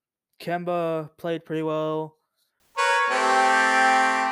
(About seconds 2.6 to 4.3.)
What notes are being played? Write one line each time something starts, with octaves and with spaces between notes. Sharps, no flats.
A#4 B4 C#5
A3 C4 G4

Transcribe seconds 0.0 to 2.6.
Kemba played pretty well.